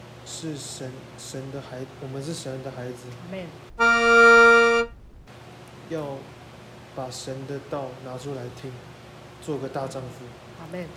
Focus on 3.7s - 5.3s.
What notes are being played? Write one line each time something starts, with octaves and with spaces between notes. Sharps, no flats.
A#3 A#4 A#5 D6 F6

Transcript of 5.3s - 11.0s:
要把神的道拿出来听，做个大丈夫，阿门。